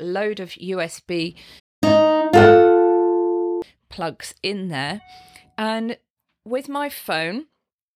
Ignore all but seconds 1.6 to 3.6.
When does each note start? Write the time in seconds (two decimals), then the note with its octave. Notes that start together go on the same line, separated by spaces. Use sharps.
1.83 D#4
2.33 F4 A4 F#5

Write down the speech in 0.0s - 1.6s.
load of USB